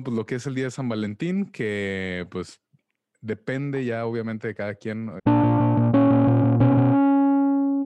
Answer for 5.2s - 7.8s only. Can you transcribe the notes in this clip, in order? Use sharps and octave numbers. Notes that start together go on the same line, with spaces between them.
A#2 D4
A#2
A#2
A#2
A#2 C#4
A#2
A#2
A#2
B2 C#4
B2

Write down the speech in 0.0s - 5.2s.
pues, lo que es el Día de San Valentín, que pues depende ya obviamente de cada quien,